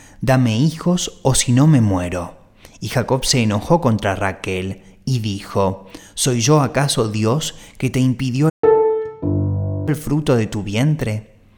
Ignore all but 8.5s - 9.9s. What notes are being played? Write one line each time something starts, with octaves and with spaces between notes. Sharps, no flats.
A4
G1